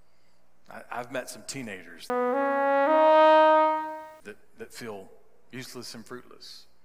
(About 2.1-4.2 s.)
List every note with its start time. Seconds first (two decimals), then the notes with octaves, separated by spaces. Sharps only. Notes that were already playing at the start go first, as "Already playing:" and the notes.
Already playing: B3
2.33 C#4
2.87 D#4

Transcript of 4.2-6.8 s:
that, that feel useless and fruitless.